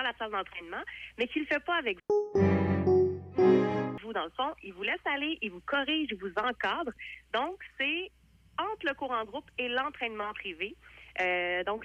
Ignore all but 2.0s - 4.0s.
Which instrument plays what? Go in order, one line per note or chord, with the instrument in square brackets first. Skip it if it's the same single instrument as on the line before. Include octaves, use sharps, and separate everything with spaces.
[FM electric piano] G#4
[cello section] F#2 C#3 E3 G3 [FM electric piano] G4
[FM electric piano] F#4
[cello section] B2 G3 C4 D#4 G#4 [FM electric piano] F#4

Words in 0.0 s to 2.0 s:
la salle d'entraînement, mais qui le fait pas avec